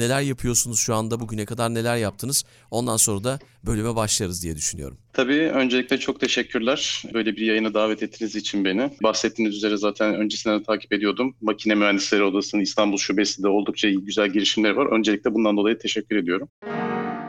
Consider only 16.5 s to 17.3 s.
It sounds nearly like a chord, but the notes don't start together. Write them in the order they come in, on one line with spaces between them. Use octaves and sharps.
G#3 A#3 D#3 F#2 D3